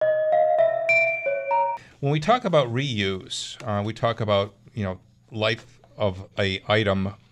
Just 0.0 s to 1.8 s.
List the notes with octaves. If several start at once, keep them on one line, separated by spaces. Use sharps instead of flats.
D#5
F5
E5
D7
C#5
A#5